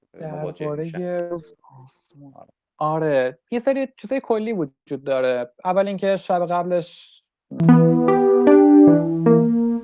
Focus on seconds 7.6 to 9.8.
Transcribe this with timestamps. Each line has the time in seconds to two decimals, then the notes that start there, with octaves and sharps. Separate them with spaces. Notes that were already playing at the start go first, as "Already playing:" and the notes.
Already playing: E3
7.69 B3
8.08 G4
8.47 D4
8.87 E3
9.26 A#3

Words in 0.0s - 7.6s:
مواجه میشن؟ آره. آره. یه سری چیزای کلی وجود داره. اول اینکه شب قبلش